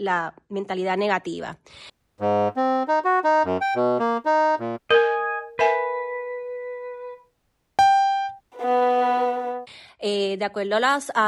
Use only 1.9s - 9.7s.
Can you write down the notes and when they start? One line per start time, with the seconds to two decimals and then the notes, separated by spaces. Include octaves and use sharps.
2.20 G#2
2.56 C4
2.88 D#4
3.05 F#4
3.24 D#4
3.45 F#2
3.61 G5
3.75 B2
3.99 A#3
4.25 D#4
4.60 A#2
4.90 A#4 D#5 G#5
5.59 A#4 B4 E5 G#5
7.79 G5
8.58 B3 B4